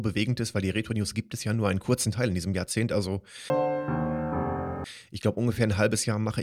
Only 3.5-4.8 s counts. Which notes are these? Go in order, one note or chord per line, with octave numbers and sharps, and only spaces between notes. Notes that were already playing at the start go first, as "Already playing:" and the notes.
Already playing: D3 C5
D#2
F1